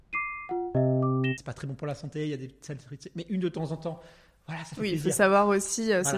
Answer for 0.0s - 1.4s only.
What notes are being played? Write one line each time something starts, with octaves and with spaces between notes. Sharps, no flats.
D6 C7 D#7
F4 F#5
C3 D#5 E5
D6
A#6 E7 G7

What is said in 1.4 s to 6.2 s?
c'est pas très bon pour la santé, il y a des saletés. Mais une de temps en temps, voilà, ça fait oui, plaisir. il faut savoir aussi euh, Voilà.